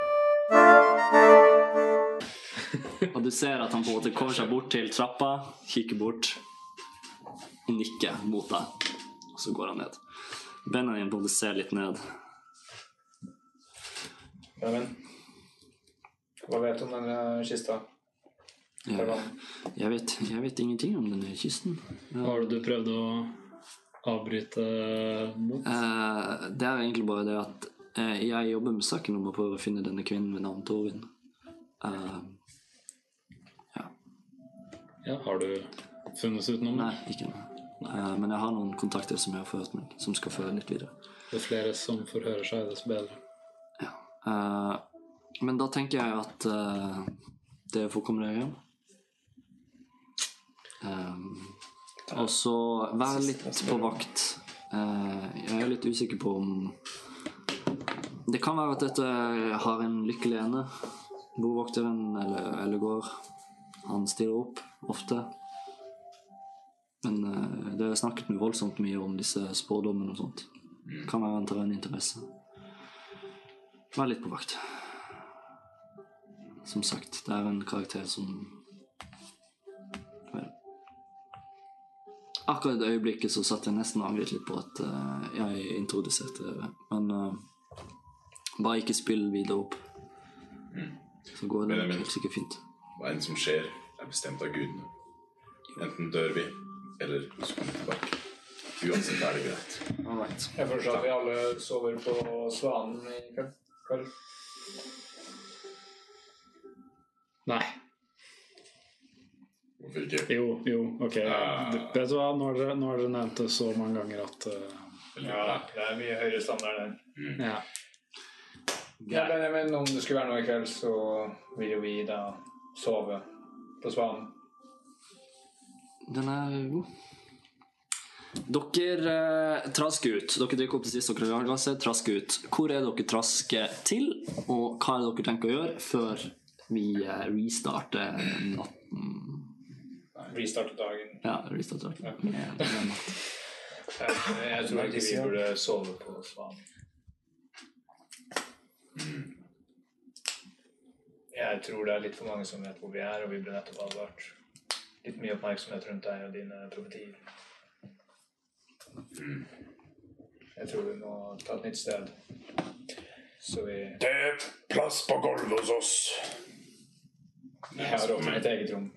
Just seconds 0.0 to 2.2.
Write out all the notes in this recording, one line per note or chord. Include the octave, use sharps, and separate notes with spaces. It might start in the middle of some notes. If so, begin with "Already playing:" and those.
Already playing: D5
A3 D4 F4 E5
F5
C6
A#5
A3 D4 A4 A#5
E5
D5
D5
A3 D4 A4